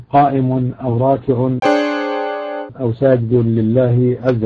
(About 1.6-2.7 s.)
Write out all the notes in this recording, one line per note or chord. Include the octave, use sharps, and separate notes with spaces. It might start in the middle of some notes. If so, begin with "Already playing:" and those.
D4 G#4 C5 C#5 G5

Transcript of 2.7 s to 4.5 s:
أو ساجد لله عز